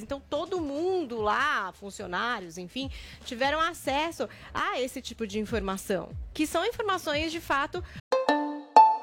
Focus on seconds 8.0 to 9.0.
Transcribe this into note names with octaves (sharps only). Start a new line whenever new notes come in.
C5
D4
A5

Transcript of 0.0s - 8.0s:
Então, todo mundo lá, funcionários, enfim, tiveram acesso a esse tipo de informação. Que são informações de fato